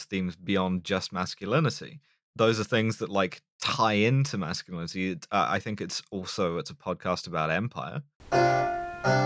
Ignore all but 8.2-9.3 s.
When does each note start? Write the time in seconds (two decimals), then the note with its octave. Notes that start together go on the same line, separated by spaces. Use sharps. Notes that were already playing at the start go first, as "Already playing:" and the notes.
8.32 C3 G3 D4 F4
9.04 C3 G3 D4